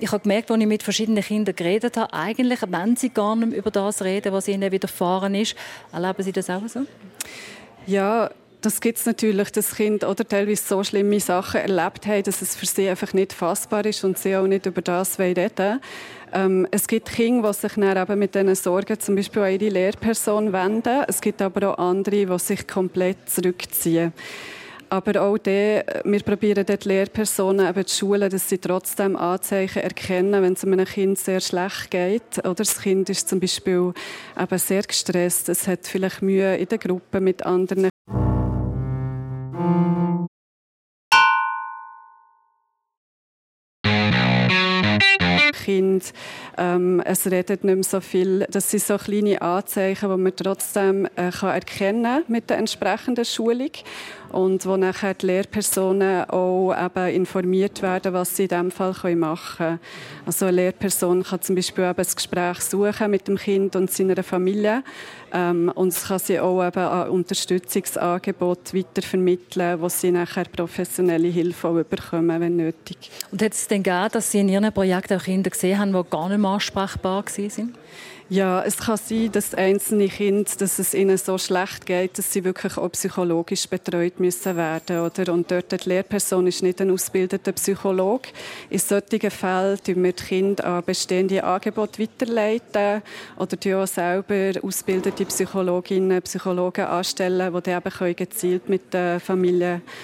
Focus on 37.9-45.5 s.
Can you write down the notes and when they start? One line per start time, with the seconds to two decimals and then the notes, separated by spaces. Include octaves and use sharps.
38.09 B1 G2
38.68 C3
39.54 E3 F3
41.12 A5 A#5 C6 F#6 D7
43.85 G#2
44.11 B1
44.50 F#3
44.83 G#2
45.01 G4
45.21 F2
45.38 D4